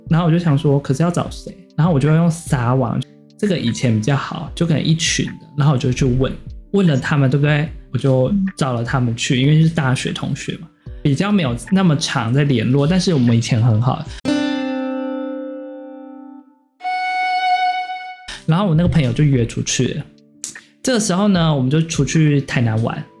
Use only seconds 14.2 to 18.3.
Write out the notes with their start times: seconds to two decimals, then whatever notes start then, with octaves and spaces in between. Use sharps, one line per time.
14.25 C4 D4
16.83 F#5